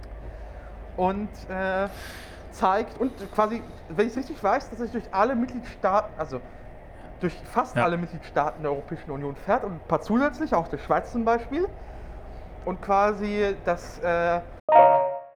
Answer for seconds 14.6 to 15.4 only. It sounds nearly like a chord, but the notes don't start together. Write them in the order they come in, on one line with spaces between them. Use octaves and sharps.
D#5 A#5 F5 C#5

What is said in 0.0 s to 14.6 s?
Und äh, zeigt und quasi, wenn ich es richtig weiß, dass es durch alle Mitgliedstaaten, also durch fast Ja. alle Mitgliedstaaten der Europäischen Union fährt und ein paar zusätzlich, auch der Schweiz zum Beispiel. Und quasi das äh,